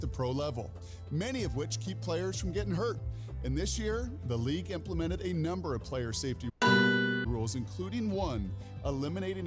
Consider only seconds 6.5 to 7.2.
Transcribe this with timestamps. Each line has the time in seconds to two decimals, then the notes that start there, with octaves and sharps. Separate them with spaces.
6.61 B2 G3 A#3 B4